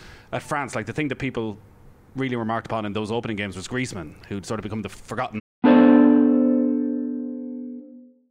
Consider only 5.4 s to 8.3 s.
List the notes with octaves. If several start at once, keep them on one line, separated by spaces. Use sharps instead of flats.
B3 D4 A4 C5 D5